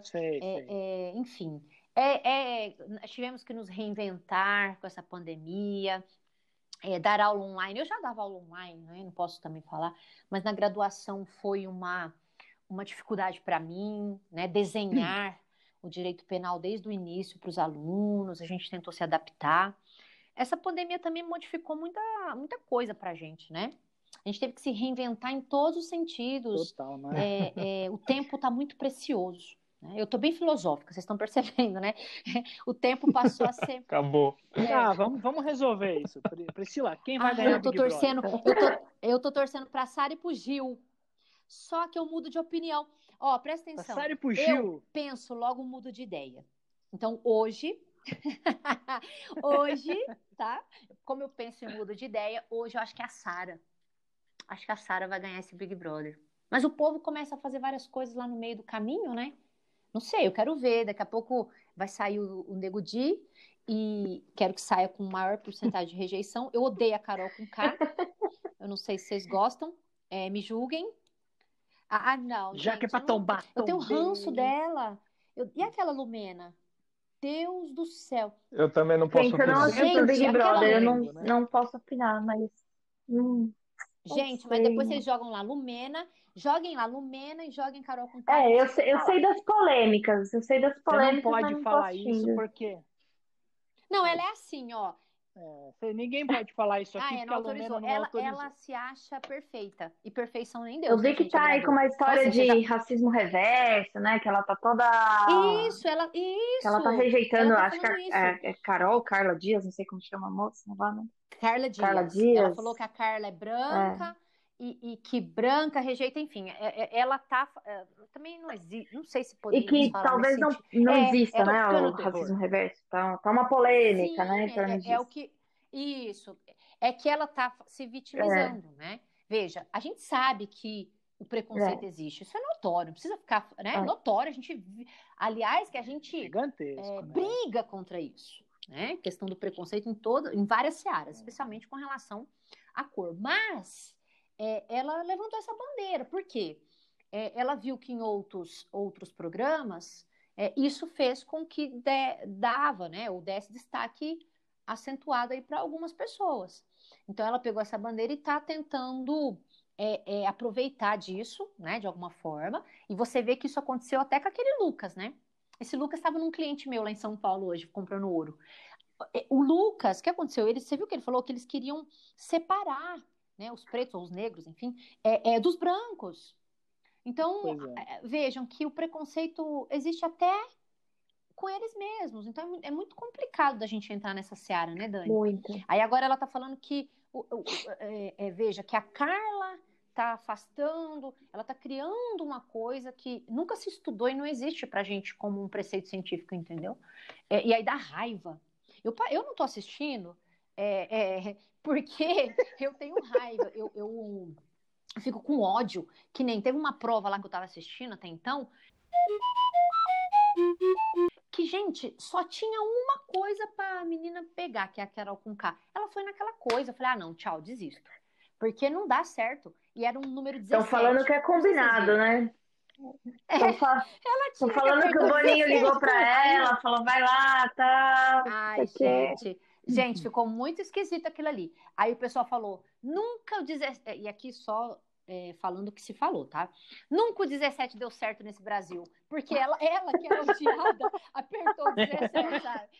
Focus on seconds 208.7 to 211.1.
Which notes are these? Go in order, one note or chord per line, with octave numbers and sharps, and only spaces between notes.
F5
G#4
B5
B5
F5
E6
F#5
G#5
F4
F#4
A5
F4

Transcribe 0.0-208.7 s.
Sei, é, sei. É, é, tivemos que nos reinventar com essa pandemia. dar aula online, eu já dava aula online, né? não posso também falar, mas na graduação foi uma, uma dificuldade para mim, né? Desenhar o direito penal desde o início para os alunos, a gente tentou se adaptar. Essa pandemia também modificou muita, muita coisa para a gente, né? A gente teve que se reinventar em todos os sentidos. Total, né? É, é, o tempo está muito precioso. Né? Eu estou bem filosófica, vocês estão percebendo, né? O tempo passou a ser. Acabou. É. Ah, vamos, vamos resolver isso. Priscila, quem vai ah, ganhar? Eu tô torcendo, eu tô, eu tô torcendo pra Sara e pro Gil. Só que eu mudo de opinião. Ó, presta atenção. Sara e pro Gil. Eu penso, logo mudo de ideia. Então, hoje. hoje, tá? Como eu penso e mudo de ideia, hoje eu acho que é a Sara acho que a Sara vai ganhar esse Big Brother. Mas o povo começa a fazer várias coisas lá no meio do caminho, né? Não sei, eu quero ver. Daqui a pouco vai sair o, o Nego Di e quero que saia com maior porcentagem de rejeição. Eu odeio a Carol com K. Eu não sei se vocês gostam. É, me julguem. Ah, ah não. Já gente, que é pra tombar. Eu tenho ranço dela. Eu, e aquela Lumena? Deus do céu. Eu também não posso gente, opinar. Eu não assisto Big Brother, eu não, né? não posso opinar, mas. Hum. Gente, mas depois vocês jogam lá Lumena, joguem lá Lumena e joguem Carol com É, eu sei, eu sei das polêmicas, eu sei das polêmicas. Você não pode não falar isso porque. Não, ela é assim, ó. É, ninguém pode falar isso aqui ah, é, não autorizou. Não ela, autorizou. ela se acha perfeita. E perfeição nem Deus. Eu vi que tá aí com uma história de já... racismo reverso, né? Que ela tá toda. Isso, ela. Isso. Que ela tá rejeitando, ela tá acho que é, é, Carol, Carla Dias, não sei como chama a moça, não vai, né? Carla Dias. Carla Dias. Ela falou que a Carla é branca. É. E, e, que branca rejeita, enfim, é, é, ela tá. também não existe, não sei se poderia. E que talvez não, não é, exista, né? O racismo reverso. Tá, tá uma polêmica, Sim, né? É, é, o que. Isso. É que ela tá se vitimizando, né? Veja, a gente sabe que o preconceito é. existe. Isso é notório, não precisa ficar, né? É. Notório, a gente, aliás, que a gente é, né? briga contra isso, né? Questão do preconceito em toda, em várias searas, especialmente com relação à cor. Mas é, ela levantou essa bandeira. Por quê? É, ela viu que em outros, outros programas é, isso fez com que de, dava, né, ou desse destaque acentuado aí para algumas pessoas. Então ela pegou essa bandeira e está tentando é, é, aproveitar disso, né, de alguma forma. E você vê que isso aconteceu até com aquele Lucas, né? Esse Lucas estava num cliente meu lá em São Paulo hoje, comprando ouro. É, o Lucas, o que aconteceu? Ele, você viu que ele falou que eles queriam separar né, os pretos ou os negros, enfim, é, é dos brancos. Então, é. vejam que o preconceito existe até com eles mesmos. Então, é, é muito complicado da gente entrar nessa seara, né, Dani? Muito. Aí agora ela tá falando que, é, é, veja, que a Carla tá afastando, ela tá criando uma coisa que nunca se estudou e não existe pra gente como um preceito científico, entendeu? É, e aí dá raiva. Eu, eu não tô assistindo, é, é, porque eu tenho raiva, eu, eu, fico com ódio, que nem teve uma prova lá que eu estava assistindo até então,